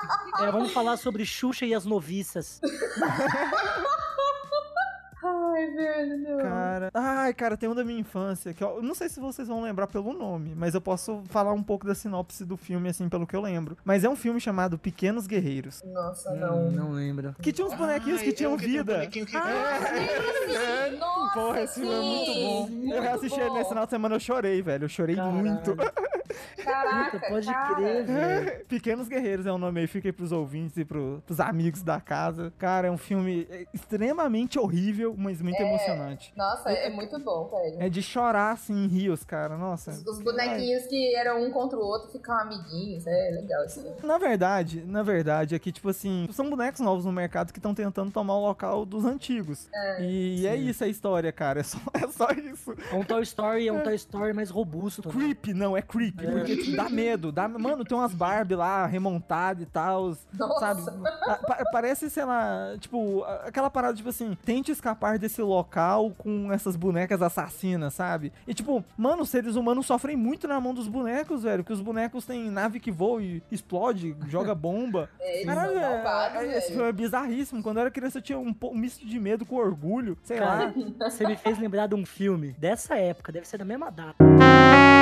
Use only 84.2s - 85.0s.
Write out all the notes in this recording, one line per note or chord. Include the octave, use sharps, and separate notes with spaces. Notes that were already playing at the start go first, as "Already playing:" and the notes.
Already playing: F#2 D#3 F#3
C4
C#4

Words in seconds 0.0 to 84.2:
É, vamos falar sobre Xuxa e as noviças. Ai, velho, não. Cara, ai, cara, tem um da minha infância que eu não sei se vocês vão lembrar pelo nome, mas eu posso falar um pouco da sinopse do filme, assim, pelo que eu lembro. Mas é um filme chamado Pequenos Guerreiros. Nossa, Não, não. não lembro. Que tinha uns bonequinhos que tinham vida. Ah, sim, Nossa, Porra, esse filme é muito bom. muito eu reassisti ele bom. nesse final de semana, eu chorei, velho. Eu chorei Caralho. muito. Caraca, Puta, pode cara. crer, velho. Pequenos Guerreiros é o nome aí, fica aí pros ouvintes e pro, pros amigos da casa. Cara, é um filme extremamente horrível, mas muito emocionante. Nossa, é muito bom, velho. É de chorar, assim, em rios, cara. Nossa. Os, os bonequinhos que eram um contra o outro ficam amiguinhos, é legal isso. aí. Na verdade, na verdade, é que, tipo assim, são bonecos novos no mercado que estão tentando tomar o local dos antigos. e é isso a história, cara. É só, é só isso. É um Toy Story, é um Toy Story mais robusto. né? Creep, não, é creep, porque tipo, dá medo. Dá, mano, tem umas Barbie lá remontadas e tal, sabe? Pa- pa- parece, sei lá, tipo, aquela parada, tipo assim, tente escapar desse local com essas bonecas assassinas, sabe? E tipo, mano, os seres humanos sofrem muito na mão dos bonecos, velho, que os bonecos têm nave que voa e explode, joga bomba. É, eles Caralho, são é, é, esse velho. filme é bizarríssimo. Quando eu era criança, eu tinha um, um misto de medo com orgulho, sei lá. Cara, você me fez lembrar de um filme dessa época, deve ser da mesma data.